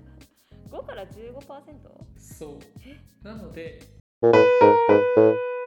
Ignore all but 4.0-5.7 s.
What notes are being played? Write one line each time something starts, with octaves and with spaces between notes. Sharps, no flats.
A#2
A2 B4
G#2 A#4
G#2 B4
A2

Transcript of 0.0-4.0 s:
5から 15%? そう。なので